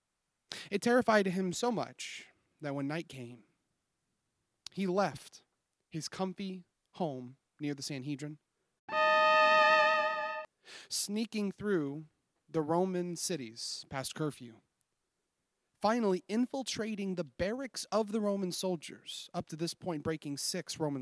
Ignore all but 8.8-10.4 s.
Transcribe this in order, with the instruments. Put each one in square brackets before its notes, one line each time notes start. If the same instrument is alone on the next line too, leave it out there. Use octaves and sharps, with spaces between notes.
[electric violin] D#5 A5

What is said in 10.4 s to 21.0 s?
sneaking through the Roman cities past curfew, finally infiltrating the barracks of the Roman soldiers, up to this point breaking six Roman